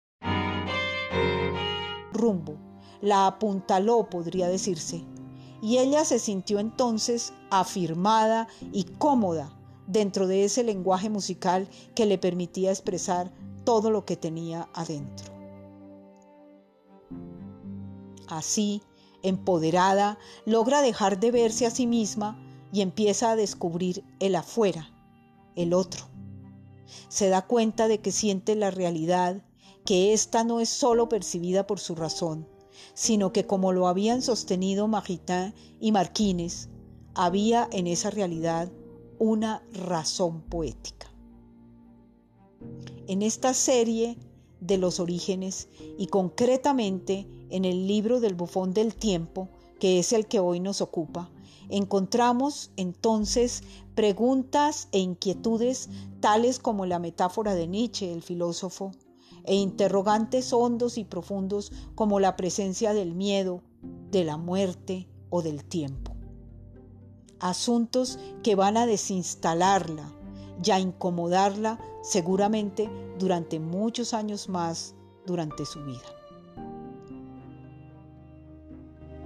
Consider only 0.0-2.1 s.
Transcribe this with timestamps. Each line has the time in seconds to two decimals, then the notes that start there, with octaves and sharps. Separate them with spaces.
0.22 F#2 D#3 G3 B3 G#4 A#4
0.65 C5 D5
1.09 F2 C#3 F#3 A#4 C5
1.53 G#4 A#4